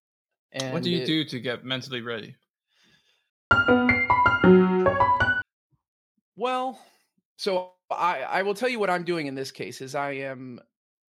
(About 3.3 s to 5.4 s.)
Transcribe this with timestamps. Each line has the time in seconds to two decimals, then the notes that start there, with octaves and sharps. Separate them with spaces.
3.51 F6
3.68 B3
3.89 C7
4.10 B5
4.26 F6
4.44 F#3
4.86 C#5
5.00 B5
5.20 F#6